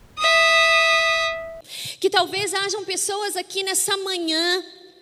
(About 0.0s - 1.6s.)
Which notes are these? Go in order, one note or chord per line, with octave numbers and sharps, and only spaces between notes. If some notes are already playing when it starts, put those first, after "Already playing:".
E5 D#6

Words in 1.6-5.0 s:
Que talvez hajam pessoas aqui nessa manhã